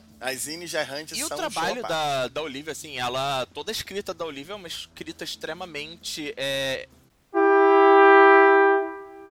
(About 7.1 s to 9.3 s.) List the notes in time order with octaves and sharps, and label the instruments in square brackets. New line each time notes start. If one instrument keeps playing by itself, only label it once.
[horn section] E4 G4